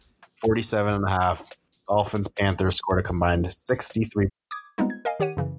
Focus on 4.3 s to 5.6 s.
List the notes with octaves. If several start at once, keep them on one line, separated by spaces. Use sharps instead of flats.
D6 D#6 G#6
G3 G#3 B3 C4 D#4 F4
G#6
A#4 D#5 F5 G#5
D#3 G4 C#5 F#5 D#7
F#2 C#3 E3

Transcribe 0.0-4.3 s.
47 and a half. Dolphins Panthers scored a combined 63